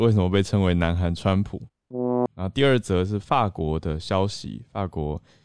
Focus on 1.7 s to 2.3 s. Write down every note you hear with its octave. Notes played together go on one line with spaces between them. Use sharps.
B2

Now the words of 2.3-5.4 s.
然后第二则是法国的消息，法国